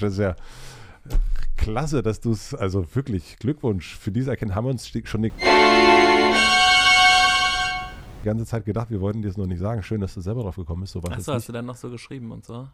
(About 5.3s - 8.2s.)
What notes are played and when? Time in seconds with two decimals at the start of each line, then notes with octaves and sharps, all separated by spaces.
5.41 A3 D4 F4 F#4 C7
6.32 F#5 C#6 F6 G6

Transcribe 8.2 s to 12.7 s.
ganze Zeit gedacht, wir wollten dir es noch nicht sagen. Schön, dass du selber drauf gekommen bist. So was Achso, hast du dann noch so geschrieben und so?